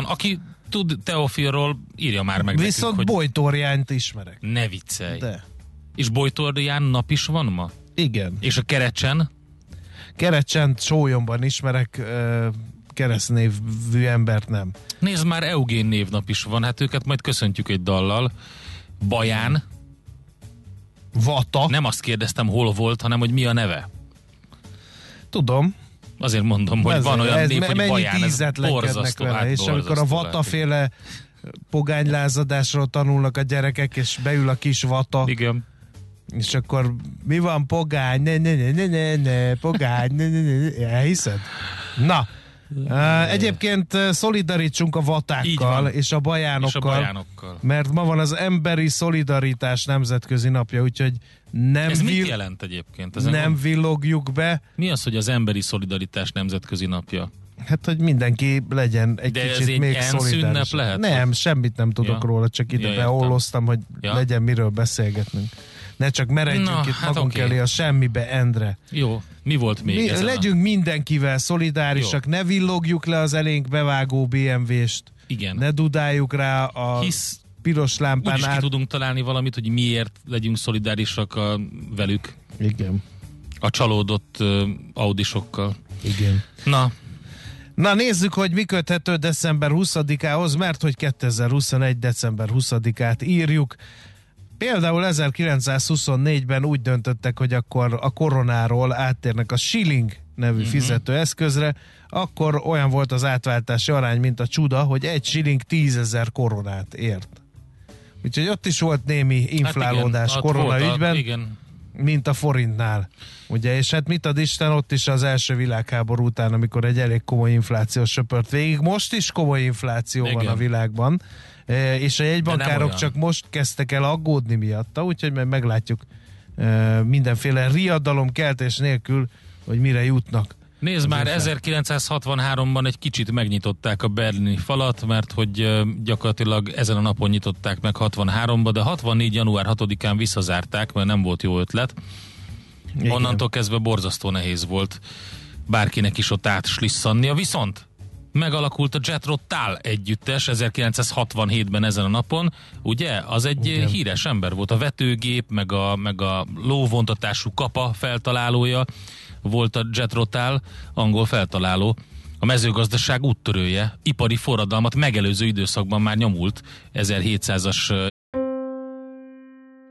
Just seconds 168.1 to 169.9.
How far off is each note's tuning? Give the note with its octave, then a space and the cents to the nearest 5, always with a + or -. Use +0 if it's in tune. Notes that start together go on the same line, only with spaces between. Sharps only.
C4 +5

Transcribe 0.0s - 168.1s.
Aki tud Teofilról, írja már meg Viszont nekünk, hogy Bojtorjányt ismerek. ne viccelj. De. És Bojtorján nap is van ma? Igen. És a Kerecsen? Kerecsent sólyomban ismerek, ö, keresztnévű embert nem. Nézd már, Eugén névnap is van. Hát őket majd köszöntjük egy dallal. Baján. Vata. Nem azt kérdeztem, hol volt, hanem hogy mi a neve. Tudom. Azért mondom, hogy Ez- van olyan ez me- hogy Baján. Ez borzasztó, vele, hát és amikor a vataféle pogánylázadásról tanulnak a gyerekek, és beül a kis vata. Igen. és akkor mi van pogány, ne, ne, ne, ne, ne, ne, pogány, ne, ne, ne, ne, elhiszed? Na, Uh, egyébként szolidarítsunk a vatákkal és a És a bajánokkal, bajánokkal. mert ma van az Emberi Szolidaritás Nemzetközi Napja, úgyhogy nem, Ez mit vil- jelent egyébként? Ezen nem villogjuk be, Mi az, hogy az emberi szolidaritás nemzetközi napja? Hát, hogy mindenki legyen egy De ez kicsit egy még szolidáris. lehet, Nem, hogy- semmit nem tudok Ja. róla, csak ide Ja, beolloztam, hogy ja. legyen miről beszélgetnünk. Ne csak meredjünk Na, itt hát magunk oké. elé a semmibe, Endre. Jó, mi volt még Mi, ezen legyünk mindenkivel szolidárisak, ne villogjuk le az elénk bevágó BMW-st, A... Igen. ne dudáljuk rá a Hisz piros lámpán ki át. tudunk találni valamit, hogy miért legyünk szolidárisak a, velük, Igen, a csalódott uh, audisokkal. igen. Na, Na nézzük, hogy mi köthető december 20-ához, mert hogy 2021. december 20-át írjuk. Például 1924-ben úgy döntöttek, hogy akkor a koronáról áttérnek a shilling nevű uh-huh. fizetőeszközre, akkor olyan volt az átváltási arány, mint a csuda, hogy egy shilling 10 ezer koronát ért. Úgyhogy ott is volt némi inflálódás hát igen, korona volt, ügyben. Igen mint a forintnál. Ugye, és hát mit ad Isten ott is az első világháború után, amikor egy elég komoly infláció söpört végig. Most is komoly infláció Igen. van a világban, e, és a jegybankárok csak most kezdtek el aggódni miatta, úgyhogy meg meglátjuk e, mindenféle riadalomkeltés nélkül, hogy mire jutnak. Nézd már, 1963-ban egy kicsit megnyitották a berlini falat, mert hogy gyakorlatilag ezen a napon nyitották meg 63-ba, de 64. január 6-án visszazárták, mert nem volt jó ötlet. Igen. Onnantól kezdve borzasztó nehéz volt bárkinek is ott átslisszannia. Viszont megalakult a Jetro Tal együttes 1967-ben ezen a napon, ugye? Az egy Igen. híres ember volt, a vetőgép, meg a, meg a lóvontatású kapa feltalálója, volt a Jet Rotal, angol feltaláló, a mezőgazdaság úttörője, ipari forradalmat megelőző időszakban már nyomult 1700-as